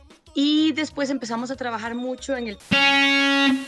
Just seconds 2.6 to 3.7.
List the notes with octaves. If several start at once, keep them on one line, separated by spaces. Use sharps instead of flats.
C#4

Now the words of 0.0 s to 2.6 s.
Y después empezamos a trabajar mucho en el